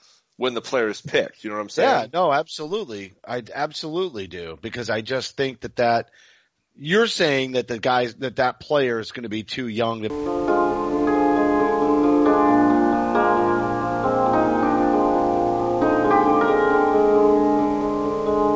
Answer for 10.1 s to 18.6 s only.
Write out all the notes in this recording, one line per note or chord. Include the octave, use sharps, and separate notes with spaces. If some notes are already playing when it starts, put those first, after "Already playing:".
Already playing: D3
F3
G#3 F4
D3
D3
G#4
F3
G#3
D3
D3
F3
G#3 D4
A#2
A#2
F3
G#3 A#3
A#2
A#2
F3
G#3 C4
A#2
D#4
A#2
D4
F3
G#3
A#2
A#2
F3
D3 D#4
G#3
G4
D3
A#4
G#3
D3
G#3
D3
G#3
D3
G#3
D3
G#3